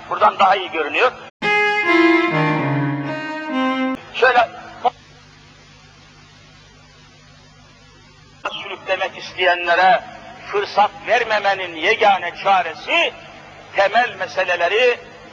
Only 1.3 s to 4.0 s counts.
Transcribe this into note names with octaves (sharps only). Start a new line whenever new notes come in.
G#4
E4 F4
D#3 D4
C#3
D#4
C4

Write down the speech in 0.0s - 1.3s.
Buradan daha iyi görünüyor.